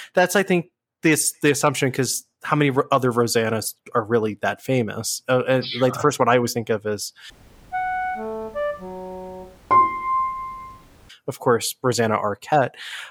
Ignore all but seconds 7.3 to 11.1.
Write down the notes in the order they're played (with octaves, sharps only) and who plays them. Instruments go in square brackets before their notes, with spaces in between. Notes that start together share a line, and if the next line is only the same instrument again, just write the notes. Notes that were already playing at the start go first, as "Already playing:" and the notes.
[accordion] F#5
A3
D5
F#3
[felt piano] C6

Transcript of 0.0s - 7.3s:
that's I think this the assumption because how many other Rosannas are really that famous? Uh, sure. Like the first one I always think of is,